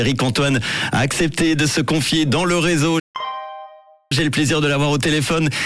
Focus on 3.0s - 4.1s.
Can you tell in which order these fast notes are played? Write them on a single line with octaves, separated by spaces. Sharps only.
C6 D#5 G5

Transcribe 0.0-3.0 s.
Eric Antoine a accepté de se confier dans le réseau.